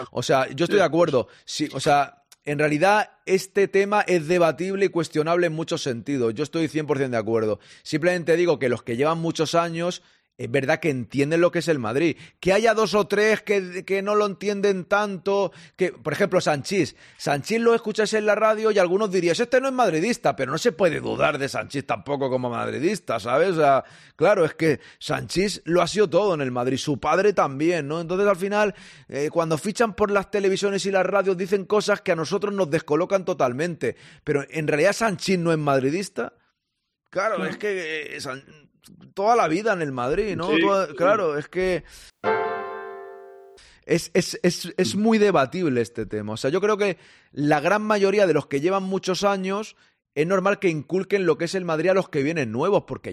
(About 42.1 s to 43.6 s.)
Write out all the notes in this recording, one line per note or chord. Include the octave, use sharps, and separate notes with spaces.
G4 A4 C5 F5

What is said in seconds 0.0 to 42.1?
O sea, yo estoy de acuerdo. Sí, o sea, en realidad este tema es debatible y cuestionable en muchos sentidos. Yo estoy 100% de acuerdo. Simplemente digo que los que llevan muchos años es verdad que entienden lo que es el Madrid. Que haya dos o tres que, que no lo entienden tanto. Que, por ejemplo, Sanchís. Sanchís lo escuchas en la radio y algunos dirías, este no es madridista, pero no se puede dudar de Sanchís tampoco como madridista, ¿sabes? O sea, claro, es que Sanchís lo ha sido todo en el Madrid, su padre también, ¿no? Entonces al final, eh, cuando fichan por las televisiones y las radios, dicen cosas que a nosotros nos descolocan totalmente. Pero en realidad Sanchís no es madridista. Claro, es que eh, San- toda la vida en el Madrid, ¿no? Sí, Toda- sí. Claro, es que